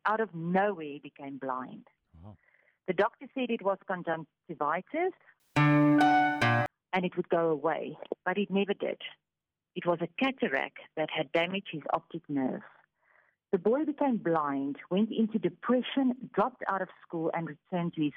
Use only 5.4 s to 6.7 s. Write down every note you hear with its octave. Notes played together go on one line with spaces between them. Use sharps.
D3
F#5
A#2